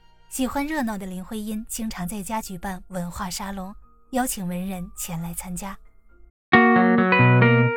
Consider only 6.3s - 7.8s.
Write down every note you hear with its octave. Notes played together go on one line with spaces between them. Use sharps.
A#3 F#4
F#3
F#3
B4
B2
A#3 A#4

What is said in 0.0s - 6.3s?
喜欢热闹的林徽因经常在家举办文化沙龙，邀请文人前来参加。